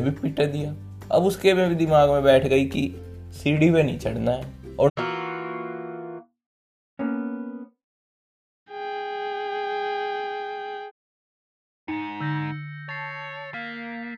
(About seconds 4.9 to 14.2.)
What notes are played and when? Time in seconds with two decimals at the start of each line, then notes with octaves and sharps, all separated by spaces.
4.97 E3 A#3 F4 F#4
6.99 A#3 B3 C#4
8.71 G#4 G5
11.88 F2 G#2 D#4 C#7
12.20 D3 E6 G6 A#6
12.89 C#5 A5 A6 C7
13.54 A#3 F5 B6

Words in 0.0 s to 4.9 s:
भी पीट दिया। अब उसके में भी दिमाग में बैठ गई कि सीढ़ी पे नहीं चढ़ना है। और